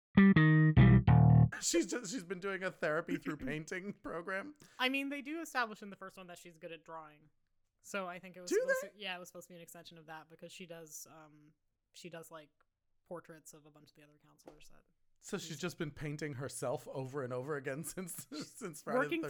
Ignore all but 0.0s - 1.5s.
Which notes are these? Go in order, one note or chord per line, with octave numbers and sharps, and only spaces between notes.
G3
D#3
B1 E3 F3 G3
D#1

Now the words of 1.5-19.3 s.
she's just she's been doing a therapy through painting program I mean, they do establish in the first one that she's good at drawing. So I think it was Do supposed to, yeah, it was supposed to be an extension of that because she does um she does like portraits of a bunch of the other counselors that So she's just been painting herself over and over again since since Friday working the